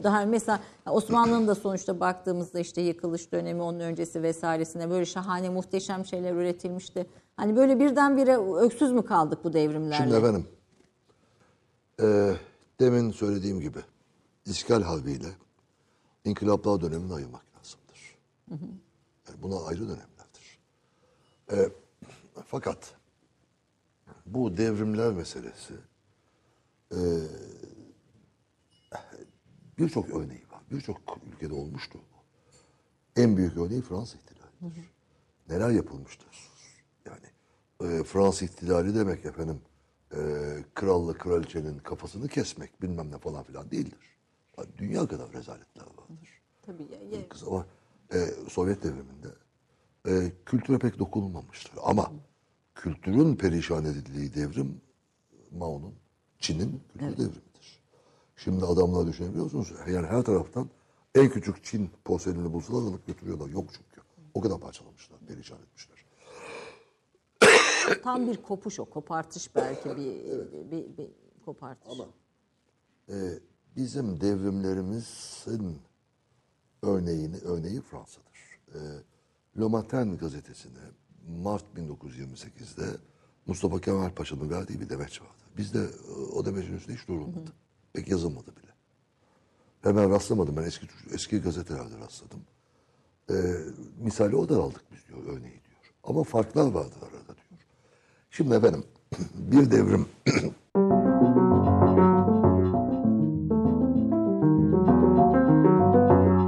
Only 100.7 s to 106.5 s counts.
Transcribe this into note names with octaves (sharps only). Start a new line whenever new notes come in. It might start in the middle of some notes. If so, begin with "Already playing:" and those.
G3
B1
C4
B2
F#3
F#1
F#1
F#2
F#3
G1
A3
F#2
F#3
B1
C4
A2
D#3
E1
A3
E2
C4
A2
E4
G3
D#3
E1
F#3
E2
F#3
D#2
C4
D#3
F#3
G1
B3
F#2
F#3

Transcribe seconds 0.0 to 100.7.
daha mesela Osmanlı'nın da sonuçta baktığımızda işte yıkılış dönemi onun öncesi vesairesine böyle şahane muhteşem şeyler üretilmişti. Hani böyle birdenbire öksüz mü kaldık bu devrimlerle? Şimdi efendim, e, demin söylediğim gibi İskal Harbi'yle İnkılaplar dönemini ayırmak lazımdır. Yani buna ayrı dönemlerdir. E, fakat bu devrimler meselesi e, birçok örneği var. Birçok ülkede olmuştur bu. En büyük örneği Fransız ihtilalidir. Neler yapılmıştır? Yani e, Fransız ihtilali demek efendim e, kralla kraliçenin kafasını kesmek bilmem ne falan filan değildir. Yani Dünya kadar rezaletler vardır. Tabii ya, Kız ama e, Sovyet devriminde e, kültüre pek dokunulmamıştır. Ama kültürün perişan edildiği devrim Mao'nun, Çin'in kültür devrimidir. Şimdi adamlar düşünebiliyorsunuz. Yani her taraftan en küçük Çin porselenini bulsalar alıp götürüyorlar. Yok çünkü. O kadar parçalamışlar, perişan etmişler. tam bir kopuş o, kopartış belki bir, bir, bir kopartış. Ee, bizim devrimlerimizin örneğini örneği Fransa'dır. Ee, Le Matin gazetesine Mart 1928'de Mustafa Kemal Paşa'nın verdiği bir demeç vardı. Bizde e, o demeçin üstünde hiç durulmadı. Pek yazılmadı bile. Ve ben rastlamadım. Ben eski eski gazetelerde rastladım. Ee, misali o da aldık biz diyor, örneği diyor. Ama farklar vardır arada diyor. Şimdi efendim bir devrim